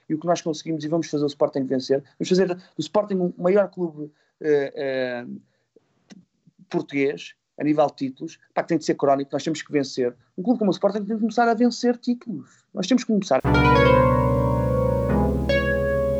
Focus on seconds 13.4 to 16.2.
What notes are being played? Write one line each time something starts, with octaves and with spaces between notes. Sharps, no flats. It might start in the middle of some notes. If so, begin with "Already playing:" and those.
C#2 B2 F#3 B3 D4
A#4
B4
C#5
C5
C#2 C3 E3 G#3 B3
C#5